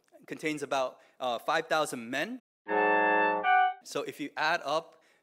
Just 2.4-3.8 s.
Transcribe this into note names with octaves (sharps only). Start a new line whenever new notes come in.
G#2 F#3 A5
G4 F#5 G5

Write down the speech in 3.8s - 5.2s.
So if you add up